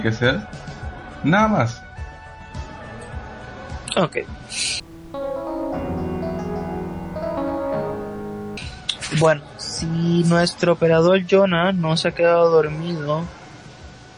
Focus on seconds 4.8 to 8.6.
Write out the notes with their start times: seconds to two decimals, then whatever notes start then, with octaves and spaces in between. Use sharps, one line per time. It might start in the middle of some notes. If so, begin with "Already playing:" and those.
Already playing: E3
5.14 C#4
5.23 C4
5.36 E4
5.47 D#4
5.72 F#1 E2 C3 F#3 F#4
5.97 F#4
6.22 E4
6.39 G#4
6.56 F#4
7.16 D#4
7.22 E4
7.37 C#4
7.48 D#4
7.72 G#2 D#3 G#3 D#4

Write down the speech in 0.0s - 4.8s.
que ser. Nada más. Ok.